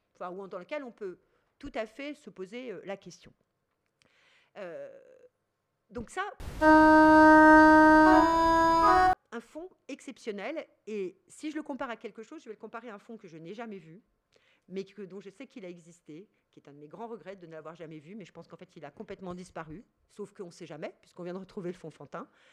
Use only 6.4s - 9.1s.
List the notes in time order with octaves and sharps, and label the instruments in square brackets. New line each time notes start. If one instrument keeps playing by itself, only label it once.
[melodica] D#4
F#4
E4
G#4
F#4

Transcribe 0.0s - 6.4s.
enfin, ou dans laquelle on peut tout à fait se poser euh, la question. Euh, donc ça,